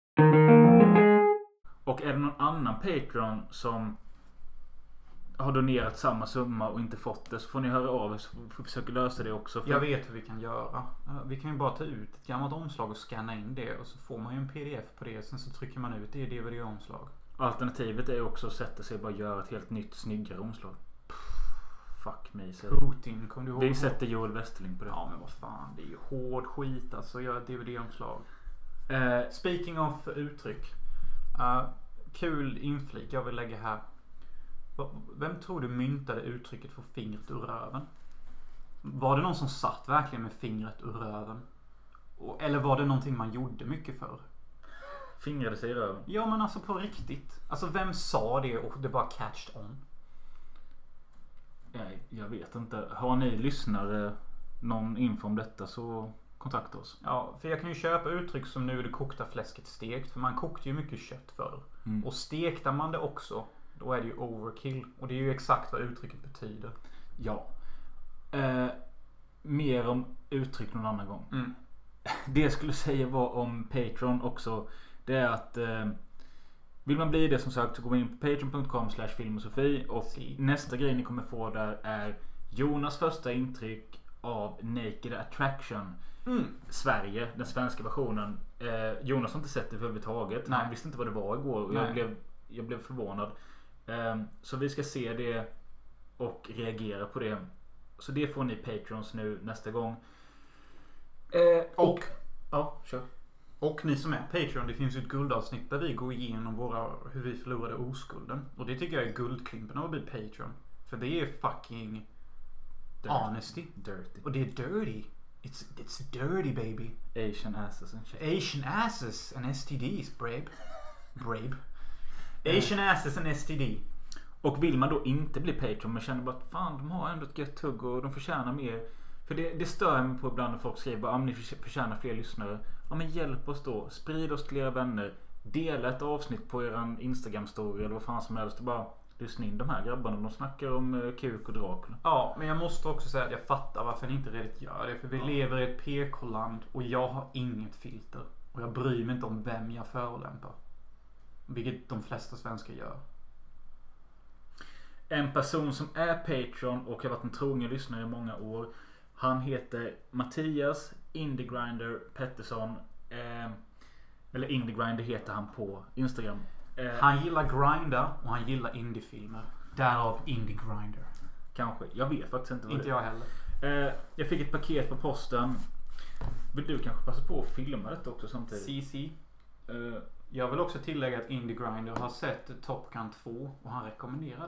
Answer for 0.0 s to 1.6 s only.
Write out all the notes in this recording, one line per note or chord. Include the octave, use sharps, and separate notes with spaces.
D#3
D#3
A#3
F2
G#3
G#4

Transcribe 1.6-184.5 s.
Och är det någon annan Patreon som har donerat samma summa och inte fått det så får ni höra av er så får vi försöka lösa det också. Jag vet hur vi kan göra. Vi kan ju bara ta ut ett gammalt omslag och scanna in det och så får man ju en pdf på det. Sen så trycker man ut det i DVD-omslag. Alternativet är också att sätta sig och bara göra ett helt nytt snyggare omslag. Fuck me. Så. Putin, kom du ihåg? Vi sätter Joel Westerling på det. Ja men vad fan, det är ju hård skit alltså att göra ett DVD-omslag. Eh, Speaking of uttryck. Uh, kul inflik jag vill lägga här. Vem tror du myntade uttrycket få fingret ur röven? Var det någon som satt verkligen med fingret ur röven? Eller var det någonting man gjorde mycket för? fingrade sig i röven. Ja men alltså på riktigt. Alltså vem sa det och det bara catched on? Nej, jag vet inte. Har ni lyssnare någon info om detta så kontakta oss. Ja, för jag kan ju köpa uttryck som nu är det kokta fläsket stekt. För man kokte ju mycket kött förr. Mm. Och stektar man det också, då är det ju overkill. Och det är ju exakt vad uttrycket betyder. Ja. Eh, mer om uttryck någon annan gång. Mm. Det jag skulle säga var om Patreon också. Det är att eh, vill man bli det som sagt så går man in på patreon.com slash filmosofi och Si. nästa grej ni kommer få där är Jonas första intryck av Naked Attraction. Mm. Sverige, den svenska versionen. Eh, Jonas har inte sett det överhuvudtaget. Nej. Han visste inte vad det var igår och jag blev, jag blev förvånad. Eh, så vi ska se det och reagera på det. Så det får ni Patreons nu nästa gång. Eh, Och, Ja, kör. och ni som är Patreon, det finns ju ett guldavsnitt där vi går igenom våra, hur vi förlorade oskulden. Och det tycker jag är guldklimpen av att bli Patreon. För det är fucking honesty. Dirty. Och det är dirty. It's, it's dirty baby. Asian asses and shit. Asian asses and STDs, brabe. Brabe. Asian asses and STD. Och vill man då inte bli Patreon men känner bara att fan de har ändå ett gött hugg och de förtjänar mer. För det, det stör mig på ibland när folk skriver att ah, ni förtjänar fler lyssnare. Ja men hjälp oss då. Sprid oss till era vänner. Dela ett avsnitt på eran Instagram story eller vad fan som helst. Och bara lyssna in de här grabbarna. De snackar om eh, kuk och Dracula. Ja, men jag måste också säga att jag fattar varför ni inte redigt gör det. För vi Ja. lever i ett PK-land och jag har inget filter. Och jag bryr mig inte om vem jag förolämpar. Vilket de flesta svenskar gör. En person som är Patreon och har varit en trogen lyssnare i många år. Han heter Mattias Indiegrinder Pettersson. Eh, eller Indiegrinder heter han på Instagram. Eh, Han gillar grinda och han gillar indiefilmer. Därav indie grinder. Kanske. Jag vet faktiskt inte vad Inte det jag heller. Eh, jag fick ett paket på posten. Vill du kanske passa på att filma detta också samtidigt? CC. Jag vill också tillägga att Indie Grinder har sett Top Gun 2 och han rekommenderar